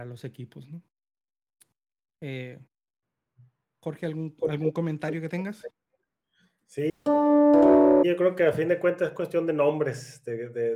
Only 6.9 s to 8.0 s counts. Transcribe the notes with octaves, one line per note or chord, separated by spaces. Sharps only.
D4
E3
F#3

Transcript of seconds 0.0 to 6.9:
los equipos, ¿no? Eh, Jorge, ¿algún, ¿algún comentario que tengas? Sí,